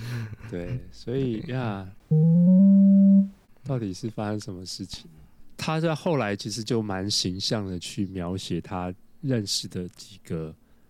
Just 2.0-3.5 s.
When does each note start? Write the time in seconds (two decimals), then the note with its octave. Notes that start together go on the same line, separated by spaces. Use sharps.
2.11 D#3
2.23 E3
2.35 F3
2.47 F#3
2.59 G3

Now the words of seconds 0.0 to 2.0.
对，所以呀。